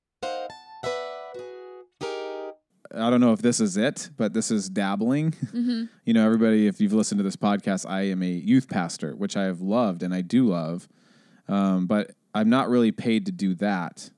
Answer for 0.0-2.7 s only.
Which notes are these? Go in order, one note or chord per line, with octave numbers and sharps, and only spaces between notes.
D#4 A#4 C5 F5 F#5
A5
B4 C5 D5 E5 F#5
F#4 G#4
D#4 G4 G#4 A#4